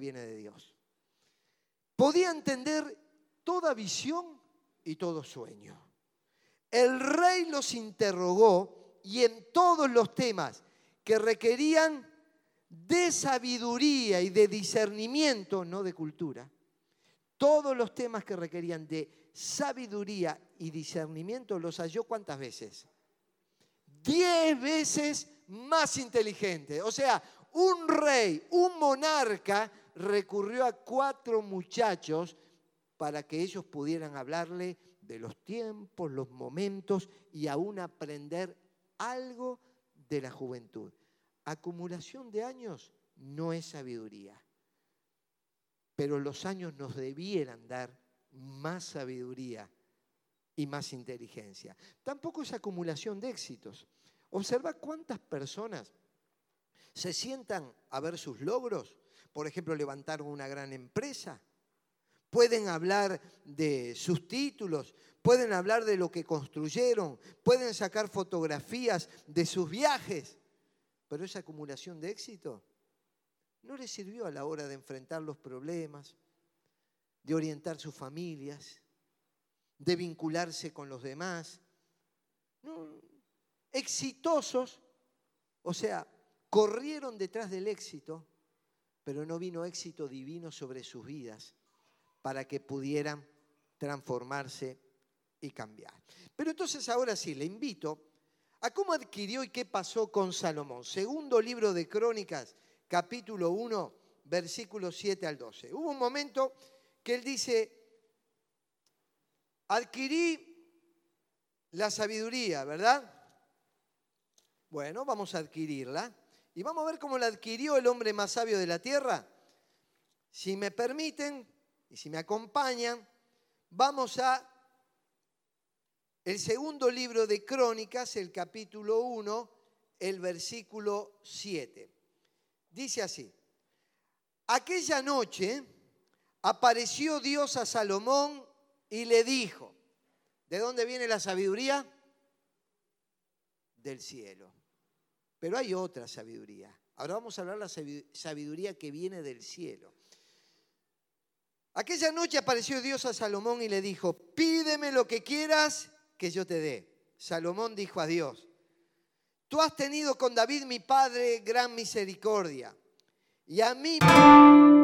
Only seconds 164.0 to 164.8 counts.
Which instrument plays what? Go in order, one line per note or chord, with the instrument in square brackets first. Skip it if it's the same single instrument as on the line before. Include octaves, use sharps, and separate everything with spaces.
[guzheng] F3
E4
D4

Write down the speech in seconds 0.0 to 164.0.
viene de Dios. Podía entender toda visión y todo sueño. El rey los interrogó y en todos los temas que requerían de sabiduría y de discernimiento, no de cultura, todos los temas que requerían de sabiduría y discernimiento los halló cuántas veces? Diez veces más inteligente. O sea, un rey, un monarca, recurrió a cuatro muchachos para que ellos pudieran hablarle de los tiempos, los momentos y aún aprender algo de la juventud. Acumulación de años no es sabiduría, pero los años nos debieran dar más sabiduría y más inteligencia. Tampoco es acumulación de éxitos. Observa cuántas personas se sientan a ver sus logros. Por ejemplo, levantaron una gran empresa. Pueden hablar de sus títulos, pueden hablar de lo que construyeron, pueden sacar fotografías de sus viajes. Pero esa acumulación de éxito no les sirvió a la hora de enfrentar los problemas, de orientar sus familias, de vincularse con los demás. Exitosos, o sea, corrieron detrás del éxito, pero no vino éxito divino sobre sus vidas, para que pudieran transformarse y cambiar. Pero entonces ahora sí, le invito a cómo adquirió y qué pasó con Salomón. Segundo libro de Crónicas, capítulo 1, versículos 7 al 12. Hubo un momento que él dice, adquirí la sabiduría, ¿verdad? Bueno, vamos a adquirirla. Y vamos a ver cómo la adquirió el hombre más sabio de la tierra. Si me permiten y si me acompañan, vamos a el segundo libro de Crónicas, el capítulo 1, el versículo 7. Dice así, aquella noche apareció Dios a Salomón y le dijo, ¿de dónde viene la sabiduría? Del cielo. Pero hay otra sabiduría. Ahora vamos a hablar de la sabiduría que viene del cielo. Aquella noche apareció Dios a Salomón y le dijo, pídeme lo que quieras que yo te dé. Salomón dijo a Dios, tú has tenido con David mi padre gran misericordia y a mí